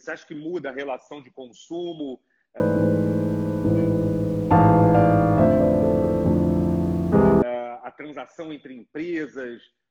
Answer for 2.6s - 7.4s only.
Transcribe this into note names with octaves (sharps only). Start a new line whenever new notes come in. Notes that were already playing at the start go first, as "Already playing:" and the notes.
Already playing: G#2 E3 A3 B4 C5 D5
G#2 E3 A3
A1 G#2 E3
A1 G#2 E3 F5 A5
D5 F5
F2 D3 F3 A3 C5 E5
B4 D5
A4 C5
A4
F2 D3 F3 A3
C2 C3 E3 G#3 G#4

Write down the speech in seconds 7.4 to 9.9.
a transação entre empresas,